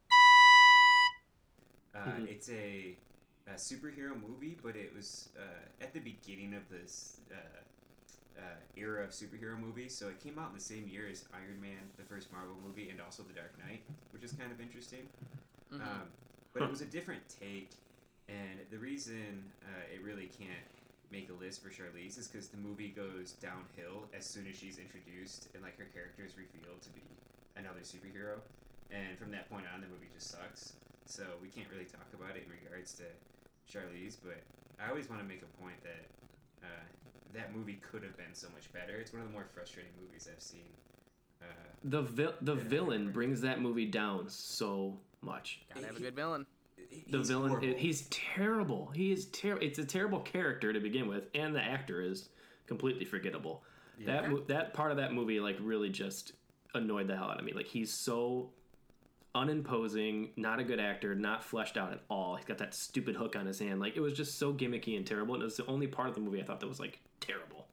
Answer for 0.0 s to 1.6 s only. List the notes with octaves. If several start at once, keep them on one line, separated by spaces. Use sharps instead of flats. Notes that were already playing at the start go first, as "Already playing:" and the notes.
B5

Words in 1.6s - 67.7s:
Uh, Mhm. It's a, a superhero movie, but it was uh, at the beginning of this uh, uh, era of superhero movies. So it came out in the same year as Iron Man, the first Marvel movie, and also The Dark Knight, which is kind of interesting. Um, but it was a different take, and the reason uh, it really can't make a list for Charlize is because the movie goes downhill as soon as she's introduced and like her character is revealed to be another superhero, and from that point on, the movie just sucks. So we can't really talk about it in regards to Charlize, but I always want to make a point that uh, that movie could have been so much better. It's one of the more frustrating movies I've seen. Uh, The vi- the villain brings that movie down so much. Gotta have a good villain. The he's villain, horrible. he's terrible. He is terrible. It's a terrible character to begin with, and the actor is completely forgettable. That that part of that movie like really just annoyed the hell out of me. Like he's so unimposing, not a good actor, not fleshed out at all. He's got that stupid hook on his hand. Like it was just so gimmicky and terrible. And it was the only part of the movie I thought that was like terrible.